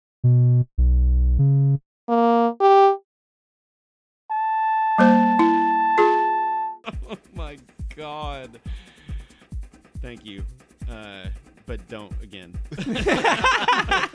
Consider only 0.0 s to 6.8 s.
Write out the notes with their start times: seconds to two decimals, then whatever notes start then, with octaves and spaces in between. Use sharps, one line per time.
0.24 B2
0.78 B1
1.39 C#3
2.09 A#3
2.60 G4
4.31 A5
4.98 G3 A#3 C5
5.39 E4
5.98 F4 G#4